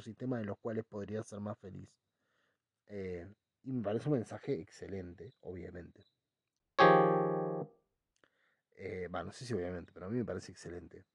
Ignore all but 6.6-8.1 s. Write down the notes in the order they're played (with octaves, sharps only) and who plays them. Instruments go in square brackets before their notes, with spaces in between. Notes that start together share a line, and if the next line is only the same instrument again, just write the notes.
[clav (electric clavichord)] D#3 F3 G4 G#4 C#5